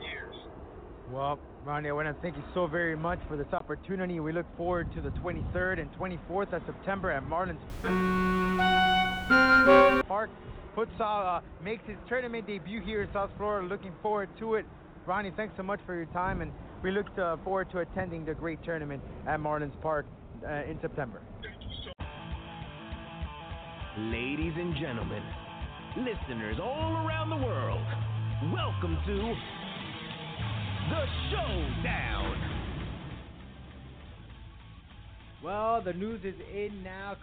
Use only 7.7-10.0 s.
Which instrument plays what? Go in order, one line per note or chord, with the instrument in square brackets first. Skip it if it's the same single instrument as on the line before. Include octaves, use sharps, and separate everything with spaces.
[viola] F#3
[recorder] F#5
[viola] C4 [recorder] F6
[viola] C4 G4 [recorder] C#5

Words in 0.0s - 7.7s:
years. Well, Ronnie, I want to thank you so very much for this opportunity. We look forward to the 23rd and 24th of September at Marlins